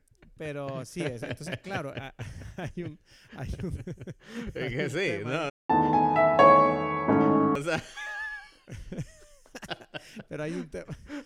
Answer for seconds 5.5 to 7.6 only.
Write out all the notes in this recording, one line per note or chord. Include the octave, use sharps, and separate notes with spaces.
E2 D#3 A3 A5
G#5
E5
E2 D#3 A3 C#5
A1 G#2 D#3 A3 C#4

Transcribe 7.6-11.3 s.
O sea, Pero hay un tema,